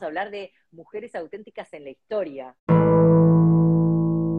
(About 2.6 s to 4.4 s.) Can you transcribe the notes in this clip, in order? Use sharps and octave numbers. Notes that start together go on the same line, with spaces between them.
A1 E3 G#3 B5 D6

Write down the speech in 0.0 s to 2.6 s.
a hablar de mujeres auténticas en la historia,